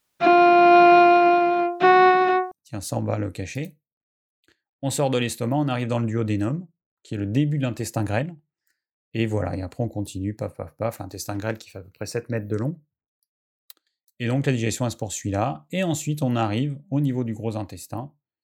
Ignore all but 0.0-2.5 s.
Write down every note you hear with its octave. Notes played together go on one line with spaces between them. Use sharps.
F4
F#4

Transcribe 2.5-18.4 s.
Tiens, ça, on va le cacher. On sort de l'estomac, on arrive dans le duodénum, qui est le début de l'intestin grêle. Et voilà, et après on continue, paf, paf, paf, l'intestin grêle qui fait à peu près 7 mètres de long. Et donc la digestion se poursuit là. Et ensuite on arrive au niveau du gros intestin,